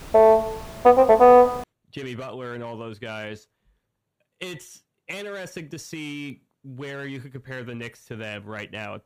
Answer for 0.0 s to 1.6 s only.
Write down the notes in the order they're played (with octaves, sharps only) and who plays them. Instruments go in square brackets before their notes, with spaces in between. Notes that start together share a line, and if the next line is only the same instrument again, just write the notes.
[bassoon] A3
B3
C4
A3
B3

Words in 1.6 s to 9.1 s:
Jimmy Butler and all those guys. It's interesting to see where you could compare the Knicks to them right now at